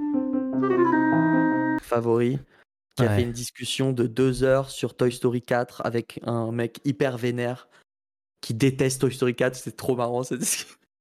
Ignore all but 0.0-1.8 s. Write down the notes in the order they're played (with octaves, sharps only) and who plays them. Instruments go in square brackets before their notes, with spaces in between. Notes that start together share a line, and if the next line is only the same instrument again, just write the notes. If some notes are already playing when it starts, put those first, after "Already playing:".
Already playing: [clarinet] D4
[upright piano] C4
C4
C3
[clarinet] G4
F#4
[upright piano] C3 [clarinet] F4
[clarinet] E4
[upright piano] C3 [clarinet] D#4
[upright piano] E3
C4
C3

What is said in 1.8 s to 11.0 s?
favori, qui a fait une discussion de deux heures sur Toy Story 4 avec un mec hyper vénère qui déteste Toy Story 4. C'était trop marrant cette discussion.